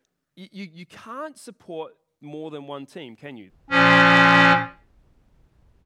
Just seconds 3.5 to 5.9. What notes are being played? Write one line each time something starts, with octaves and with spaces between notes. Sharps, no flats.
A#2 F3 C#4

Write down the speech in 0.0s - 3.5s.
you, you can't support more than one team, can you?